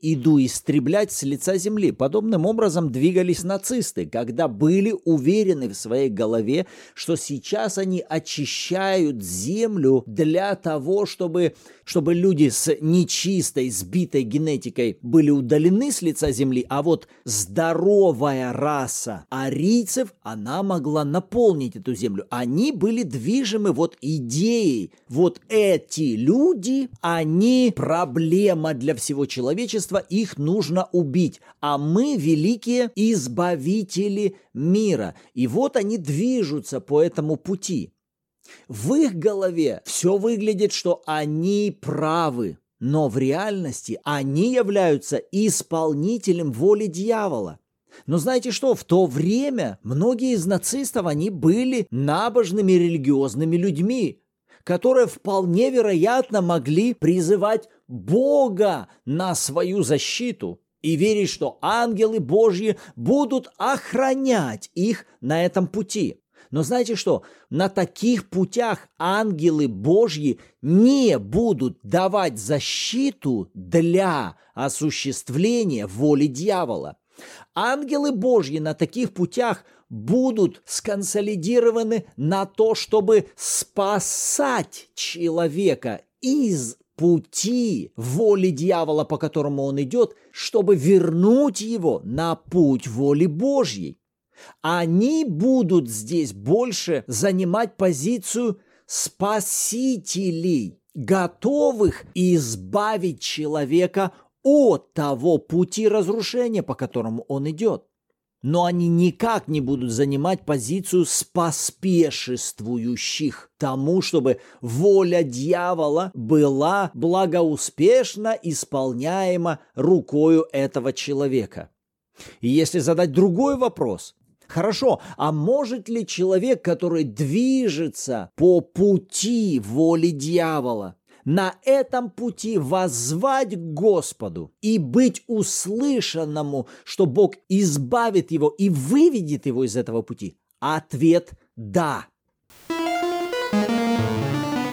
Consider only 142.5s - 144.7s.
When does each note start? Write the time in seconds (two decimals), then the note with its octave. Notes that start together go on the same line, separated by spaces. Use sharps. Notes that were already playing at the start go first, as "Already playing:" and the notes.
142.70 E4
142.86 F5
143.03 F4
143.33 B4
143.53 G#3
143.69 A#3
143.99 A2
144.22 C#3
144.34 D4
144.56 B3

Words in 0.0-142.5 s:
иду истреблять с лица земли. Подобным образом двигались нацисты, когда были уверены в своей голове, что сейчас они очищают землю для того, чтобы, чтобы люди с нечистой, сбитой генетикой были удалены с лица земли, а вот здоровая раса арийцев, она могла наполнить эту землю. А они были движимы вот идеей. Вот эти люди, они проблема для всего человечества, их нужно убить. А мы великие избавители мира. И вот они движутся по этому пути. В их голове все выглядит, что они правы, но в реальности они являются исполнителем воли дьявола. Но знаете что, в то время многие из нацистов, они были набожными религиозными людьми, которые вполне вероятно могли призывать Бога на свою защиту и верить, что ангелы Божьи будут охранять их на этом пути. Но знаете что? На таких путях ангелы Божьи не будут давать защиту для осуществления воли дьявола. Ангелы Божьи на таких путях будут сконсолидированы на то, чтобы спасать человека из пути воли дьявола, по которому он идет, чтобы вернуть его на путь воли Божьей. Они будут здесь больше занимать позицию спасителей, готовых избавить человека от того пути разрушения, по которому он идет. Но они никак не будут занимать позицию споспешествующих тому, чтобы воля дьявола была благоуспешно исполняема рукою этого человека. И если задать другой вопрос, Хорошо, а может ли человек, который движется по пути воли дьявола, на этом пути воззвать к Господу и быть услышанному, что Бог избавит его и выведет его из этого пути? Ответ– да.